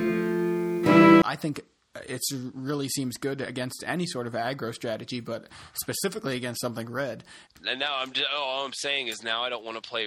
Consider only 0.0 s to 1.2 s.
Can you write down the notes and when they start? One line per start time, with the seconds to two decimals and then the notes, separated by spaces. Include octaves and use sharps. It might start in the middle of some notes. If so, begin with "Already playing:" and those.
Already playing: F3 A3
0.86 E3 G3 E4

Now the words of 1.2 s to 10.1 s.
I think it really seems good against any sort of aggro strategy, but specifically against something red. And now I'm just, oh, all I'm saying is now I don't want to play